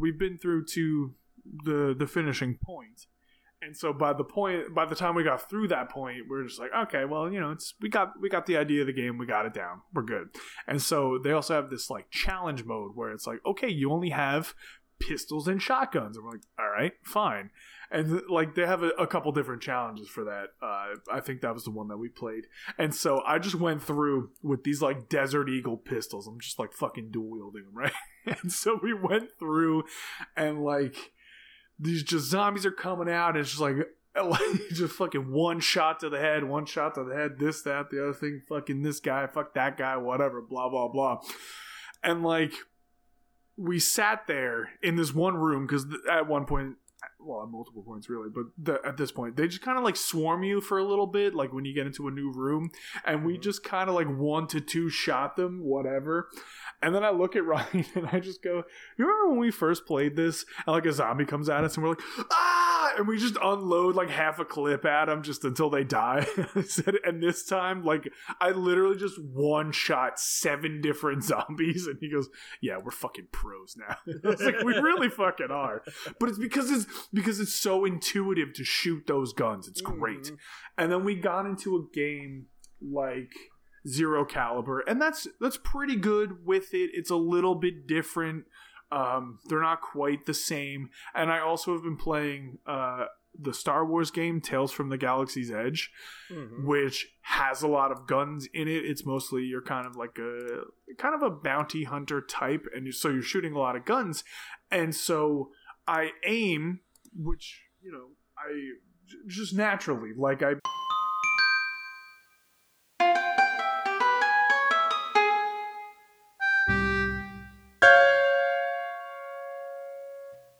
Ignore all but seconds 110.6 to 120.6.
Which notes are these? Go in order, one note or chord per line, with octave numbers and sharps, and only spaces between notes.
C6
D#6
D7
G6
F4
G5
G5
E5
G4
B4
G#5
C#5
E5
D#6
G#4
G5
C2 A2 G3 G4
C#5 F5 F6 G6 G#6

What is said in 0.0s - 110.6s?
we've been through to the the finishing point. And so by the point by the time we got through that point, we're just like, okay, well, you know, it's we got we got the idea of the game, we got it down. We're good. And so they also have this like challenge mode where it's like, okay, you only have pistols and shotguns. And we're like, all right, fine. And like they have a, a couple different challenges for that. Uh, I think that was the one that we played. And so I just went through with these like Desert Eagle pistols. I'm just like fucking dual wielding them, right? and so we went through and like these just zombies are coming out. It's just like, just fucking one shot to the head, one shot to the head, this, that, the other thing, fucking this guy, fuck that guy, whatever, blah, blah, blah. And like, we sat there in this one room because at one point, well, at multiple points really, but the, at this point, they just kind of like swarm you for a little bit, like when you get into a new room, and we just kind of like one to two shot them, whatever. And then I look at Ryan and I just go, "You remember when we first played this? And like a zombie comes at us, and we're like, ah!" And we just unload like half a clip at them just until they die. And this time, like, I literally just one shot seven different zombies, and he goes, "Yeah, we're fucking pros now." I was like, "We really fucking are," but it's because it's because it's so intuitive to shoot those guns. It's great. Mhm. And then we got into a game like Zero Caliber, and that's that's pretty good with it. It's a little bit different. Um, they're not quite the same. And I also have been playing uh, the Star Wars game Tales from the Galaxy's Edge, Mhm. which has a lot of guns in it. It's mostly you're kind of like a kind of a bounty hunter type, and so you're shooting a lot of guns. And so I aim, which you know I just naturally like I,